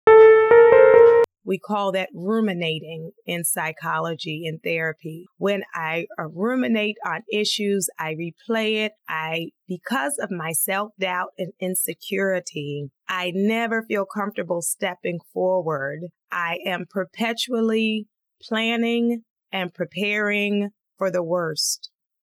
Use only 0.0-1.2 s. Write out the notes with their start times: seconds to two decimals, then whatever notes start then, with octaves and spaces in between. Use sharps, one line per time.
0.07 A4
0.51 A#4
0.72 C5
0.94 A#4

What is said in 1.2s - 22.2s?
We call that ruminating in psychology and therapy. When I uh, ruminate on issues, I replay it. I, because of my self doubt and insecurity, I never feel comfortable stepping forward. I am perpetually planning, and preparing for the worst.